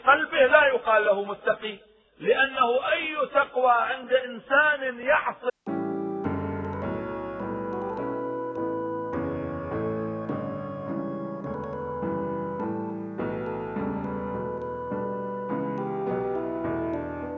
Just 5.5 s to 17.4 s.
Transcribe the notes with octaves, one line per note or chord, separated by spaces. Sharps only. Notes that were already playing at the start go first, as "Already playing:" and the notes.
A2 E3 G3 C#4 E4 G4
F#1 F#2 D3 G3 A4
A4
B4
B1 A2 F#3 C#5
B1 A2 G3 B4
F#4
G4
A4
B2 A3 C#4 E4 B4
A1 A2 E3 B3 B4
F#1 E2 C#3 E3 B3 C#5
A1 A2 E3 A3
A1 G2 D3 C#5
C#2 C#3 E3 G3
E1 D2 D3 C#5
B4
C#5
B4
F#2 C#3 E3 G3
A2 E3 G3 A4
B1 A2 E3 B3 F#4
A4
E1 D2 C#3 G3
B4
E2 B2 F#3 A3
B4
B2 G3 D4 A4
C#2 C#3 E3 B3
G4
B1 B2 F#3 B3
E4
E2 B2 A3
D4
B3